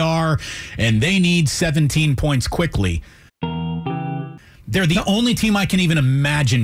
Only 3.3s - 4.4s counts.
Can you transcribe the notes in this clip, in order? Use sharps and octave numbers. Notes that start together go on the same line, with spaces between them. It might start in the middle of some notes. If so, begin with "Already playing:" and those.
E2 A#4
C#3 E3 G4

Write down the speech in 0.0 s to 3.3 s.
are, and they need 17 points quickly.